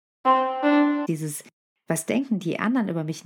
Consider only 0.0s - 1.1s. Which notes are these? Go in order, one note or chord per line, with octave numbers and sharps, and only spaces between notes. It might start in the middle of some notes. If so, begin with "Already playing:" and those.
C4
D4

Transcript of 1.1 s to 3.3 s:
dieses, was denken die anderen über mich,